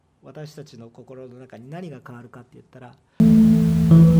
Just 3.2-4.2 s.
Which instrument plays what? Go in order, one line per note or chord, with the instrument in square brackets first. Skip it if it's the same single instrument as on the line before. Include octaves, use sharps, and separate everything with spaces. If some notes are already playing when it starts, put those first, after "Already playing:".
Already playing: [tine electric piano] E3 A3
E3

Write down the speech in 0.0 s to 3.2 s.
私たちの心の中に何が変わるかって言ったら